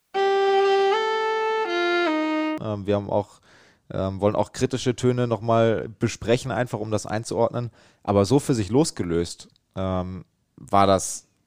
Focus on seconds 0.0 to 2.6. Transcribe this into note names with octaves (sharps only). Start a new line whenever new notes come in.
G4
A4
F4
D#4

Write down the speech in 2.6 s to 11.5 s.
Ähm, wir haben auch, ähm, wollen auch kritische Töne nochmal besprechen, einfach um das einzuordnen. Aber so für sich losgelöst ähm, war das